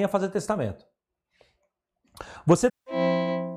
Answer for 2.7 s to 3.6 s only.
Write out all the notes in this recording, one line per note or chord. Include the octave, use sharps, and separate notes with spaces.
F3 C4 E4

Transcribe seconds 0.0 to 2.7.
a fazer testamento. Você